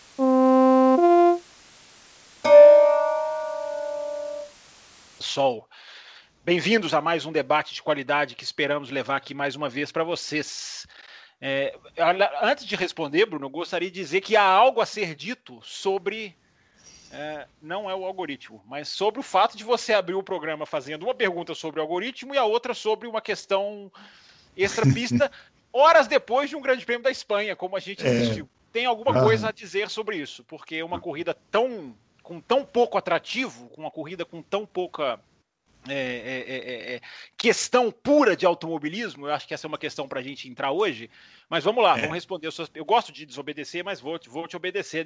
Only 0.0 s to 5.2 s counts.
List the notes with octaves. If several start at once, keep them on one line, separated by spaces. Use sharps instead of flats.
C4
F4
D4 D#4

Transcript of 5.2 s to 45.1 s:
sol. Bem-vindos a mais um debate de qualidade que esperamos levar aqui mais uma vez para vocês. É, antes de responder, Bruno, eu gostaria de dizer que há algo a ser dito sobre é, não é o algoritmo, mas sobre o fato de você abrir o programa fazendo uma pergunta sobre o algoritmo e a outra sobre uma questão extra-pista, horas depois de um grande prêmio da Espanha, como a gente é. assistiu. Tem alguma ah. coisa a dizer sobre isso, porque uma corrida tão com tão pouco atrativo, com uma corrida com tão pouca é, é, é, é questão pura de automobilismo, eu acho que essa é uma questão para a gente entrar hoje, mas vamos lá, é. vamos responder. Eu gosto de desobedecer, mas vou, vou te obedecer